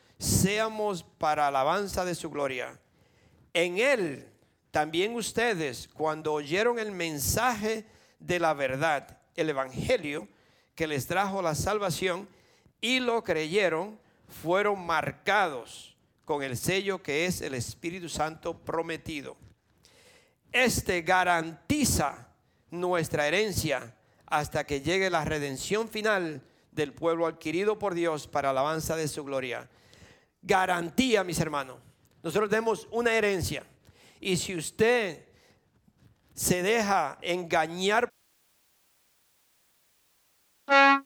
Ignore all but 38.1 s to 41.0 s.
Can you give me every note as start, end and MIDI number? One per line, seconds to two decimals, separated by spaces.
40.70 40.93 61